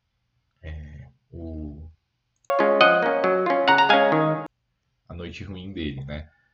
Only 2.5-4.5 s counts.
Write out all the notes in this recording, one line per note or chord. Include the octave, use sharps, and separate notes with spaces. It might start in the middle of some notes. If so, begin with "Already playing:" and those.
Already playing: C#5 F5
G#3 C#4 F4
F3 D#5 F#5
A#3 C#4
F#3
C#4 F4
C#3 F#5 A#5
A#5
G#3 C#4 F5 G#5
D#3